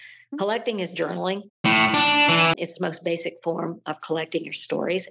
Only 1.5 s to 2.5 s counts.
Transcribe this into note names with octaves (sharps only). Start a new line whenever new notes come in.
A2
D4
E3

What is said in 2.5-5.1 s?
It's the most basic form of collecting your stories.